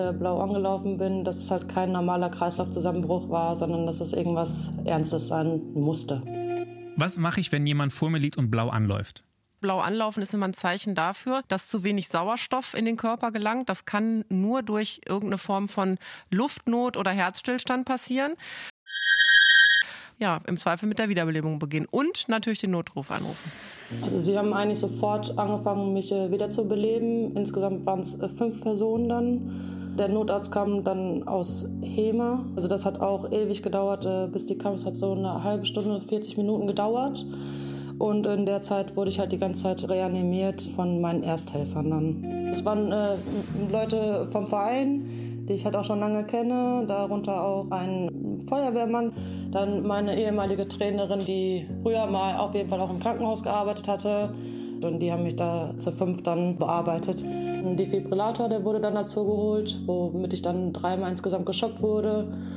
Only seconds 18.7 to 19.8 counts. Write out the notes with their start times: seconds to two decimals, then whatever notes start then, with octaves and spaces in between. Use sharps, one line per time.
18.86 G6 G#6 A#6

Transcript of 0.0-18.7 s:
äh, blau angelaufen bin, dass es halt kein normaler Kreislaufzusammenbruch war, sondern dass es irgendwas Ernstes sein musste. Was mache ich, wenn jemand vor mir liegt und blau anläuft? Blau anlaufen ist immer ein Zeichen dafür, dass zu wenig Sauerstoff in den Körper gelangt. Das kann nur durch irgendeine Form von Luftnot oder Herzstillstand passieren.